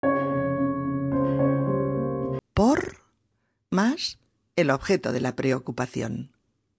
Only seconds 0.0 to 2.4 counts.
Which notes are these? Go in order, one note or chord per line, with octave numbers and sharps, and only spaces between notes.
C#3 C#5
F1
C#3
C#3
C#2 C5
C#2 C#5
G3 C5
A#3
C3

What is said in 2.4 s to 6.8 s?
por más el objeto de la preocupación.